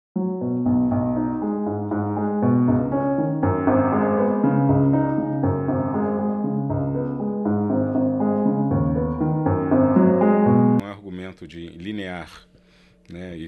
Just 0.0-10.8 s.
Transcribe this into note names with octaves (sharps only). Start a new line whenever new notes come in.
F#3
B2
B1
B1
D#4
G#3
G#2
G#2
G#3
B2
C#2
C#4
D#3
F#2
G#1
G#3
B3
C#3
C#2
D#4
C#3
F#2
G#1
G#3
G#3
C#3
C#2
B3
G#3
G#2
G#1
G#1
G#3
C#3
D#2
B3
D#3
F#2
G#1
F#3
G#3
B2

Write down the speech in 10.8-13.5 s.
um argumento de linear, né? E